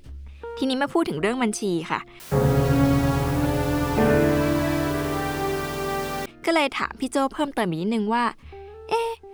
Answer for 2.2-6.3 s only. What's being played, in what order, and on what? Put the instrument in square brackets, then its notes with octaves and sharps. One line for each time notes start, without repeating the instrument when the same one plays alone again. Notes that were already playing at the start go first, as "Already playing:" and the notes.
[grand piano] E1 D2 C#3 [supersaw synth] C#4
[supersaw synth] C#4
D4
D4
[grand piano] E2 D3 A3 D4 [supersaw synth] E4
[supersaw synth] G4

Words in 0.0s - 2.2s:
ทีนี้มาพูดถึงเรื่องบัญชีค่ะ